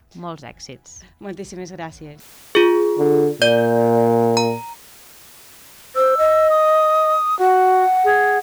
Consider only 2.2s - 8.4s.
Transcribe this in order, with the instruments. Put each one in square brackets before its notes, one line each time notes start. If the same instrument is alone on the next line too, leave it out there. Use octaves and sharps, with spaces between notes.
[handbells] F4 G#4
[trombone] D3
[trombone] A#2 [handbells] D5 G6
[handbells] A#5
[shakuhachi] C5 [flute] E6
[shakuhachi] D#5
[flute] D#6
[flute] F#4 [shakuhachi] F#5
[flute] G#4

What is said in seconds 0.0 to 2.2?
Molts èxits. Moltíssimes gràcies.